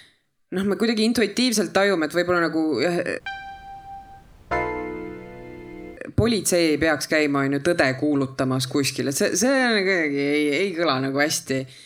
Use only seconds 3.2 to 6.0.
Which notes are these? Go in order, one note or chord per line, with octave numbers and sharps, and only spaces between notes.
G5
B1 D#4 F4 A4 B4 C7